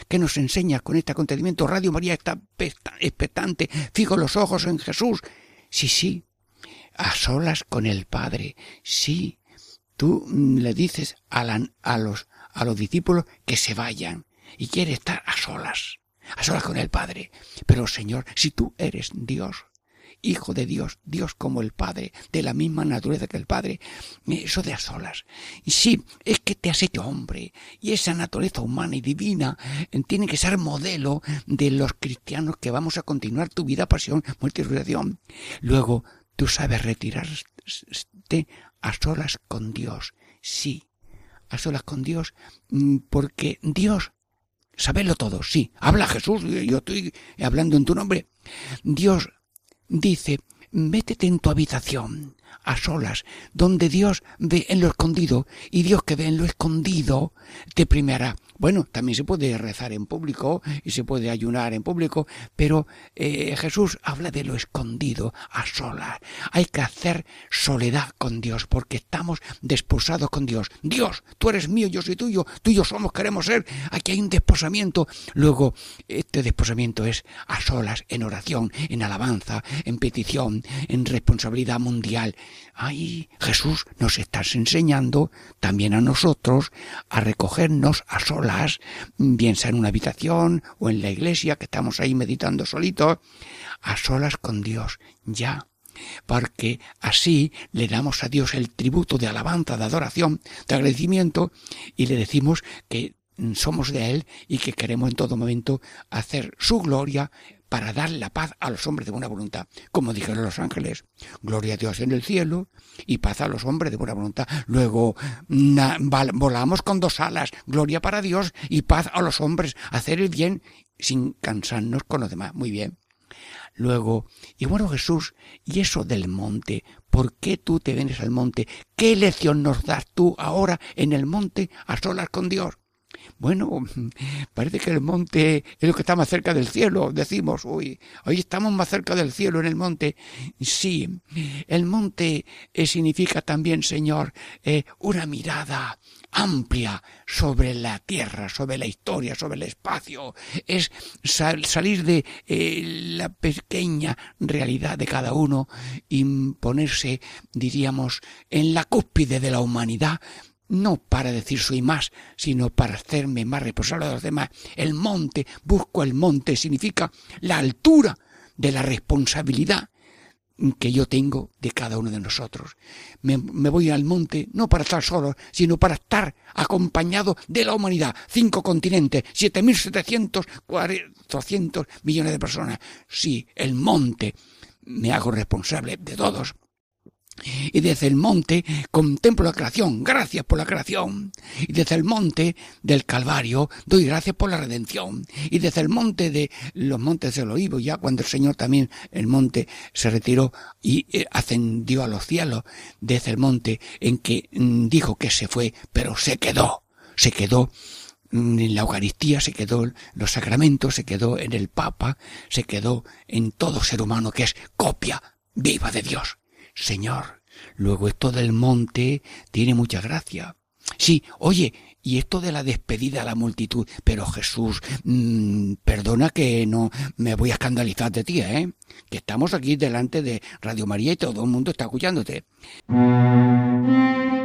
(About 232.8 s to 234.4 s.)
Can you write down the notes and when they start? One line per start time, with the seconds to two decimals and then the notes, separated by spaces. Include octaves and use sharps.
232.92 B2
233.86 C4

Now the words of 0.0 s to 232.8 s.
¿Qué nos enseñas con este acontecimiento? Radio María está expectante, fijo los ojos en Jesús. Sí, sí, a solas con el Padre. Sí, Tú mm, le dices a, a, los, a los discípulos que se vayan y quiere estar a solas, a solas con el Padre. Pero Señor, si tú eres Dios, Hijo de Dios, Dios como el Padre, de la misma naturaleza que el Padre, eso de a solas. Y sí, es que te has hecho hombre, y esa naturaleza humana y divina eh, tiene que ser modelo de los cristianos que vamos a continuar tu vida, pasión, muerte y resurrección. Luego, tú sabes retirarte a solas con Dios. Sí, a solas con Dios, mm, porque Dios, sabedlo todo, sí. Habla Jesús, yo estoy hablando en tu nombre. Dios dice, métete en tu habitación, a solas, donde Dios ve en lo escondido y Dios que ve en lo escondido te premiará. Bueno, también se puede rezar en público y se puede ayunar en público, pero eh, Jesús habla de lo escondido, a solas. Hay que hacer soledad con Dios porque estamos desposados con Dios. Dios, tú eres mío, yo soy tuyo, tú y yo somos, queremos ser. Aquí hay un desposamiento. Luego, este desposamiento es a solas, en oración, en alabanza, en petición, en responsabilidad mundial. Ahí Jesús nos está enseñando también a nosotros a recogernos a solas, bien sea en una habitación o en la iglesia, que estamos ahí meditando solitos, a solas con Dios, ya. Porque así le damos a Dios el tributo de alabanza, de adoración, de agradecimiento, y le decimos que somos de Él y que queremos en todo momento hacer su gloria para dar la paz a los hombres de buena voluntad, como dijeron los ángeles. Gloria a Dios en el cielo y paz a los hombres de buena voluntad. Luego volamos con dos alas, gloria para Dios y paz a los hombres, hacer el bien sin cansarnos con los demás. Muy bien. Luego, y bueno Jesús, y eso del monte, ¿por qué tú te vienes al monte? ¿Qué lección nos das tú ahora en el monte a solas con Dios? Bueno, parece que el monte es lo que está más cerca del cielo. Decimos, uy, hoy estamos más cerca del cielo en el monte. Sí, el monte eh, significa también, Señor, eh, una mirada amplia sobre la tierra, sobre la historia, sobre el espacio. Es salir de eh, la pequeña realidad de cada uno y ponerse, diríamos, en la cúspide de la humanidad no para decir soy más, sino para hacerme más responsable de los demás. El monte, busco el monte, significa la altura de la responsabilidad que yo tengo de cada uno de nosotros. Me, voy al monte no para estar solo, sino para estar acompañado de la humanidad. Cinco continentes, siete mil setecientos millones de personas. Sí, el monte. Me hago responsable de todos y desde el monte contemplo la creación, gracias por la creación. Y desde el monte del Calvario doy gracias por la redención. Y desde el monte de los montes del Olivo, ya cuando el Señor también el monte se retiró y eh, ascendió a los cielos, desde el monte en que mm, dijo que se fue, pero se quedó, se quedó mm, en la Eucaristía, se quedó en los sacramentos, se quedó en el Papa, se quedó en todo ser humano que es copia viva de Dios. Señor, luego esto del monte tiene mucha gracia. Sí, oye, y esto de la despedida a la multitud, pero Jesús, mmm, perdona que no me voy a escandalizar de ti, ¿eh? Que estamos aquí delante de Radio María y todo el mundo está escuchándote.